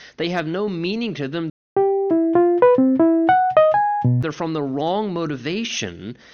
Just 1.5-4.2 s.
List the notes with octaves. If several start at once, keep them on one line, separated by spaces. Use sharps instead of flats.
G4
E4
F4
B4
C4
E4
F#5
D#5
G#5
B2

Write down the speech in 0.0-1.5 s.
They have no meaning to them.